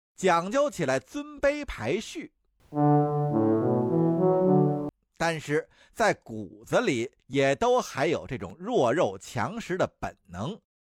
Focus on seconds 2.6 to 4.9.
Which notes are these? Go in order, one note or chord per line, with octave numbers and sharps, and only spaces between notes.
D3
D3
A2
B2
E3
F#3
D3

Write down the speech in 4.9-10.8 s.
但是在骨子里也都还有这种弱肉强食的本能，